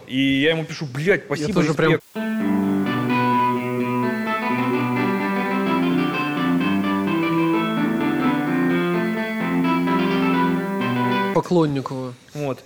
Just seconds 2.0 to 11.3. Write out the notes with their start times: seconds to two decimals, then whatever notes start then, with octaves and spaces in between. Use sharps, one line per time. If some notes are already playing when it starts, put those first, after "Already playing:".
2.16 A3
2.40 G2
2.63 D3
2.86 B2 D5
3.10 B2 B4
3.33 B2
3.56 B2
3.80 B2
4.03 A3
4.26 A3 A4
4.42 B3
4.50 B2
4.58 C4
4.73 B2 D4
4.96 G3 D4
5.20 G3 D4
5.36 B3
5.43 G3
5.51 C4
5.66 F2 E4
5.82 F4
5.90 D3
5.98 G4
6.13 D3 C5
6.36 F2 D5
6.60 G2 C5
6.84 G2 D5
7.06 E3 C5
7.23 D5
7.30 E3
7.38 C5
7.53 A3 A4
7.77 E2 D4
8.00 D3 D4
8.20 C4
8.23 D3 B3
8.47 F3 C4
8.70 F3
8.94 A3
9.17 A3
9.40 F2 C4
9.64 F2 E4
9.87 G3 E4
9.99 F4
10.10 F2 G4
10.22 A4
10.33 G3 B4
10.58 G3
10.80 B2 C5
10.96 B4
11.04 G3
11.11 B4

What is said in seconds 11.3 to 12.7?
поклонник его. Вот.